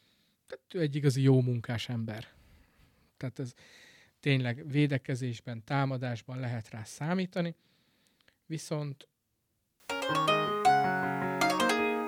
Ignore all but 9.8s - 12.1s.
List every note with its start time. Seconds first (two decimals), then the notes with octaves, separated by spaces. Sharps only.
9.89 C#4 A#4
10.02 C5
10.09 D#3
10.15 C#5
10.28 G#3 D#5
10.46 G#3
10.65 C#3 F#5
10.84 F#3
11.03 C#3
11.22 F#3
11.41 D#4 F5
11.50 C#5
11.59 A#3 C5
11.69 G#4
11.79 D#4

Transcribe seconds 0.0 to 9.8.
tehát ő egy igazi jó munkás ember. Tehát ez tényleg védekezésben, támadásban lehet rá számítani, viszont